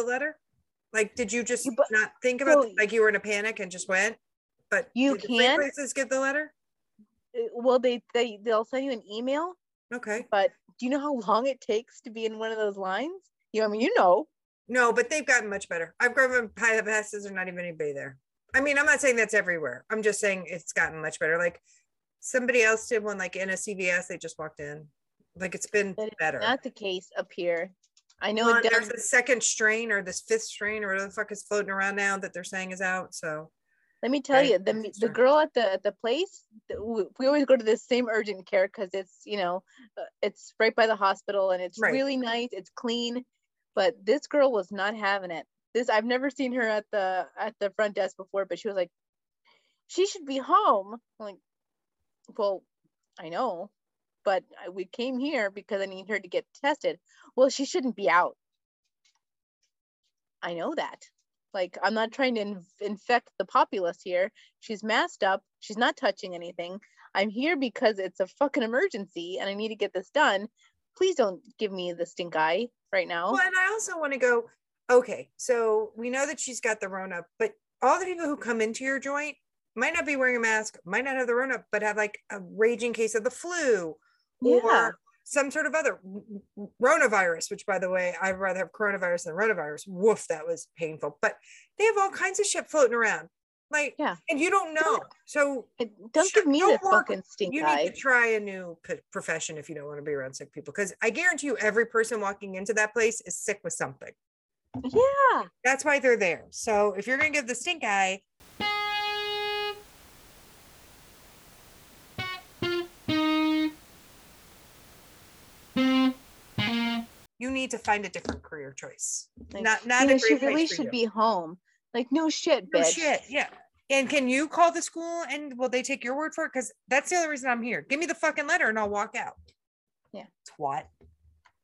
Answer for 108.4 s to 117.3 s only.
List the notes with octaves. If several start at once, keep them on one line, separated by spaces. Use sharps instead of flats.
G#4
F#4
F4
D#4
C4
G#3
A#3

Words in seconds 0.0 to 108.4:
letter? Like did you just but- not think about like you were in a panic and just went but You the can. places give the letter? Uh, Well, they they they'll send you an email, okay. But do you know how long it takes to be in one of those lines? You know, I mean, you know. no but they've gotten much better. I've grown pie passes. Are not even anybody there. I mean i'm not saying that's everywhere. I'm just saying it's gotten much better. Like somebody else did one like in a cvs they just walked in like it's been That better not the case up here. I know Well, there's a second strain or this fifth strain or whatever the fuck is floating around now that they're saying is out. So Let me tell Right, you, the the girl at the at the place, we we always go to the same urgent care because it's you know, uh, it's right by the hospital and it's Right. really nice. It's clean, but this girl was not having it. This I've never seen her at the at the front desk before, but she was like, she should be home. I'm like, well, I know, but we came here because I need her to get tested. Well, she shouldn't be out. I know that. Like, I'm not trying to inf- infect the populace here. She's masked up. She's not touching anything. I'm here because it's a fucking emergency and I need to get this done. Please don't give me the stink eye right now. well, and I also want to go, okay, so we know that she's got the Rona, but all the people who come into your joint might not be wearing a mask, might not have the Rona, but have like a raging case of the flu Yeah. or some sort of other coronavirus, which by the way, I'd rather have coronavirus than rotavirus. Woof, that was painful. But they have all kinds of shit floating around. Like, Yeah. and you don't know. So It- Don't give me the work- fucking stink you eye. need to try a new p- profession if you don't want to be around sick people because i guarantee you every person walking into that place is sick with something Yeah. that's why they're there so if you're going to give the stink eye